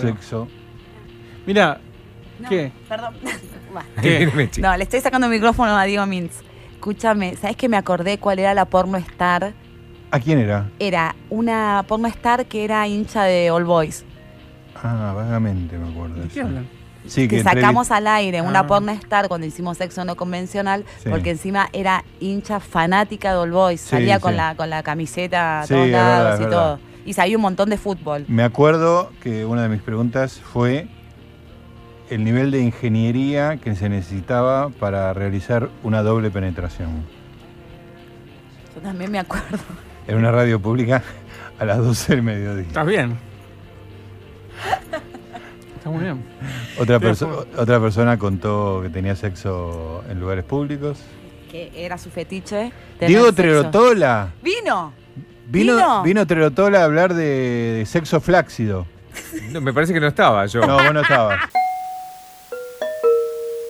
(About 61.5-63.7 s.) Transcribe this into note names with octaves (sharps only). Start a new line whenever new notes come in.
F#5
B4
D#5
A#4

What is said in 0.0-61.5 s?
sexo. Mira, No, ¿Qué? Perdón. No, le estoy sacando el micrófono a Diego Mintz. Escúchame, ¿sabes que me acordé cuál era la porno star? ¿A quién era? Era una porno star que era hincha de All Boys. Ah, vagamente me acuerdo. ¿de qué hablan? Sí, Que sacamos al aire una Ah. porno star cuando hicimos sexo no convencional, Sí. porque encima era hincha fanática de All Boys. Sí, Salía con, la, con la camiseta a Sí, todos lados verdad, y todo. Y sabía un montón de fútbol. Me acuerdo que una de mis preguntas fue el nivel de ingeniería que se necesitaba para realizar una doble penetración. Yo también me acuerdo. En una radio pública a las 12 del mediodía. ¿Estás bien? Está muy bien. Otra, perso- persona contó que tenía sexo en lugares públicos. Que era su fetiche. Diego. Trerotola. ¡Vino! Vino, ¿Vino? vino Trerotola a hablar de, de sexo flácido. No, me parece que no estaba yo. No, vos no estabas.